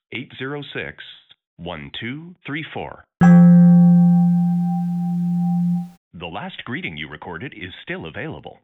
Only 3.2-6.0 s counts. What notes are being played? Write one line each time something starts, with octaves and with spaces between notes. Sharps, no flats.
F3 G5